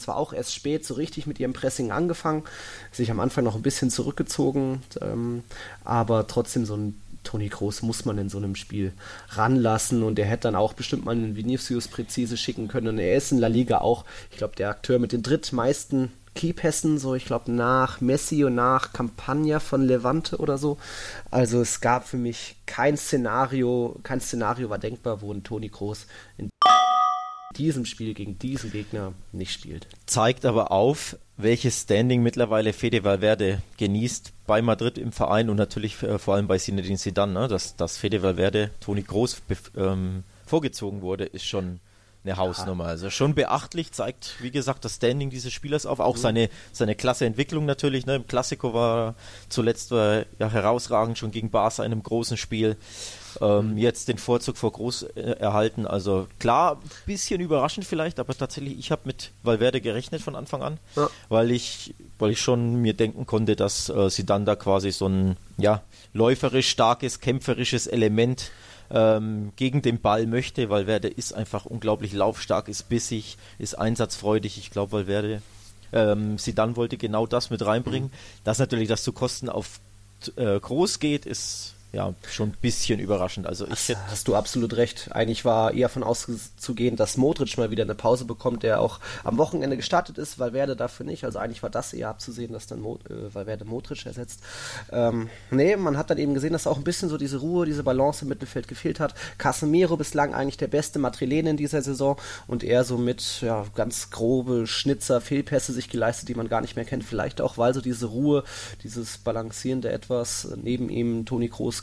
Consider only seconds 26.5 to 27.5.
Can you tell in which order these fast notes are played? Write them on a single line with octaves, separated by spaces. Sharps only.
D6 F#5 D#6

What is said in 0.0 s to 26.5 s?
zwar auch erst spät so richtig mit ihrem Pressing angefangen, sich am Anfang noch ein bisschen zurückgezogen, ähm, aber trotzdem so ein Toni Kroos muss man in so einem Spiel ranlassen und er hätte dann auch bestimmt mal einen Vinicius präzise schicken können. Und er ist in La Liga auch, ich glaube, der Akteur mit den drittmeisten Keypässen, so ich glaube nach Messi und nach Campagna von Levante oder so. Also es gab für mich kein Szenario, kein Szenario war denkbar, wo ein Toni Kroos in